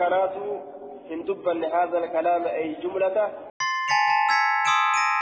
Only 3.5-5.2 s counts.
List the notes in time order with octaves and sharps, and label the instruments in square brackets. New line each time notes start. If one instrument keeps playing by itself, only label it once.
[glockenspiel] C6 A6 C7
G#5 A5 A6 B6 C#7 F7
G#5 A5
E6 G#6 B6 C#7
C6 D#6 E6 G#6 D7 E7
A#6 D7 D#7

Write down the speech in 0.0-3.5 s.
كناس إن تبا هذا الكلام أي جملة